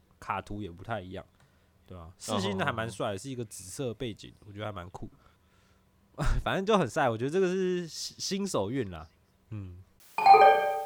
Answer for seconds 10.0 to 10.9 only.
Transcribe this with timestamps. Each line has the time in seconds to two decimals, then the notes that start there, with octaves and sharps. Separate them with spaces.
10.18 A5
10.26 G5
10.34 A4
10.41 D5